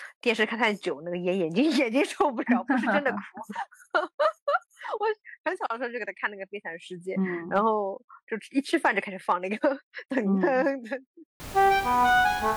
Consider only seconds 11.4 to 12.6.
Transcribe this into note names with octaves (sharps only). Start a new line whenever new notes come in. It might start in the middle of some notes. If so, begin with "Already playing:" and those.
G4
G5
B3
F#5
G#5
A3